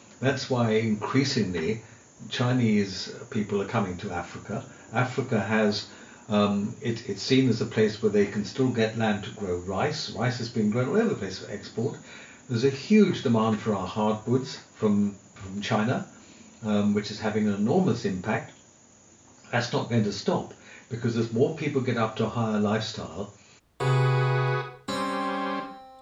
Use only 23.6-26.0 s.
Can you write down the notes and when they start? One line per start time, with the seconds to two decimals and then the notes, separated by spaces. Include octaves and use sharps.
23.80 C3 F#4 G#4 B4
24.88 G3 C4 C#4 C5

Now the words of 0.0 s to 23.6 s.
That's why increasingly Chinese people are coming to Africa. Africa has um, it, it's seen as a place where they can still get land to grow rice. Rice has been grown all over the place for export. There's a huge demand for our hardwoods from from China, um, which is having an enormous impact. That's not going to stop because as more people get up to a higher lifestyle,